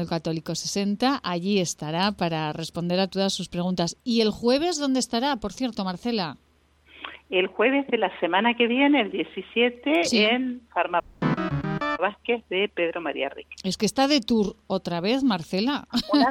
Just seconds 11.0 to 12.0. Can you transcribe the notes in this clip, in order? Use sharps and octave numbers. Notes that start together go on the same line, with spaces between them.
D3 E3 F#3 A3 B3 C4
F#3 D#4 E4
D2 C#3
D#3 G3
D4 D5 E5 A5